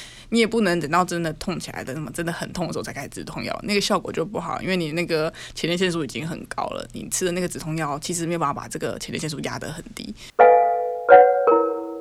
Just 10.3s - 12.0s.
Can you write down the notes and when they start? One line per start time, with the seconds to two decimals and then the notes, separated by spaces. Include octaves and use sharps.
10.39 A4 B4 D#5 F5 G#5
11.09 B4 C#5 F#5
11.47 E4 A#4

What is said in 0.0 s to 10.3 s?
你也不能等到真的痛起来的那么真的很痛的时候才开始止痛药，那个效果就不好，因为你那个前列腺素已经很高了，你吃的那个止痛药其实没有办法把这个前列腺素压得很低，